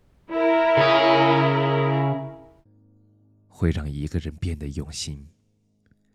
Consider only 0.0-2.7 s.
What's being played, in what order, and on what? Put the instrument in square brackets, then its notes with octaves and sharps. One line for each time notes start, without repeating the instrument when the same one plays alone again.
[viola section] E4 A#4
[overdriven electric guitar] C#3 G#4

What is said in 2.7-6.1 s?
会让一个人变得用心。